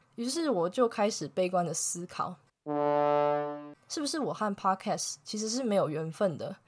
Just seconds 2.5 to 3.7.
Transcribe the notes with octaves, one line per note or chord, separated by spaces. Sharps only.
D3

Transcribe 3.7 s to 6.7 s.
是不是我和 Podcast 其实是没有缘分的？